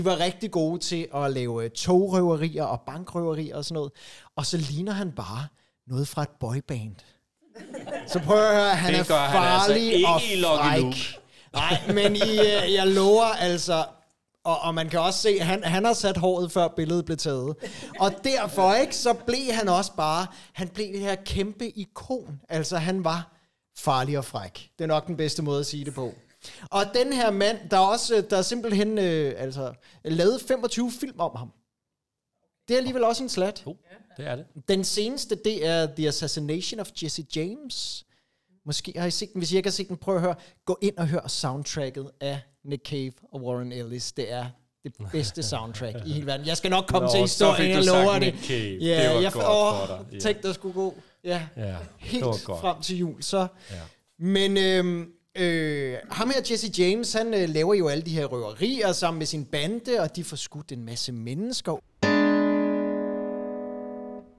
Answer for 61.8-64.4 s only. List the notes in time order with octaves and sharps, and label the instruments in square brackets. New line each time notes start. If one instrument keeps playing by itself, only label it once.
[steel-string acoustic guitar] G#3 B3 D4